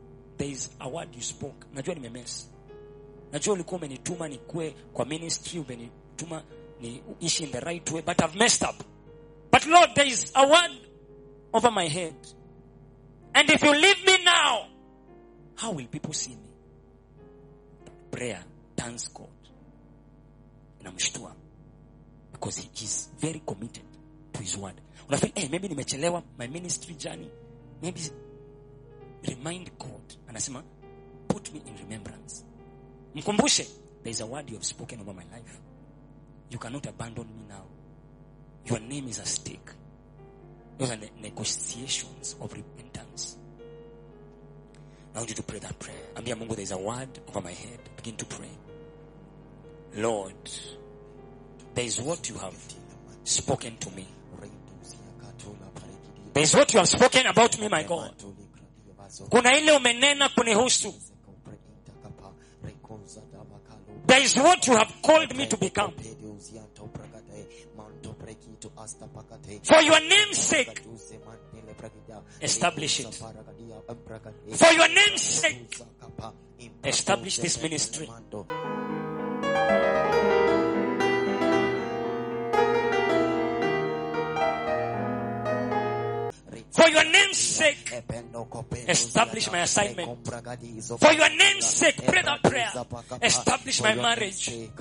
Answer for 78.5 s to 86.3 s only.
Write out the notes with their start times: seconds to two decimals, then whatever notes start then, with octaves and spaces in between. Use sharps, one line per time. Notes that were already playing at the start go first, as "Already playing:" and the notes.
Already playing: D#3 B4
78.64 G#3 B3
78.90 D#3
79.16 G#3 B3
79.43 D#3 C#5
79.55 G5
79.69 G3 A#3 E5
79.82 D#5
79.95 D#3 D#5
80.04 G#4
80.12 A#4
80.21 G3 A#3
80.30 G4
80.47 B2 E4
80.74 G3 B3
80.99 B2 G4
81.26 G3 B3
81.41 E4
81.52 B2 G4
81.78 A#3
82.05 B2
82.31 A#3
82.53 G#4
82.57 B2 A#4
82.74 A#4
82.83 A#3
82.92 G4
83.09 B2 E4
83.36 A#3
83.62 D#3 G4
83.88 A#3
84.14 D#3 A#4
84.36 G5
84.41 A#3 E5
84.67 A#2 D#5
84.93 G#3 B3
85.19 A#2
85.45 G#3 B3 D#5
85.71 A#2 G#4
85.99 A#3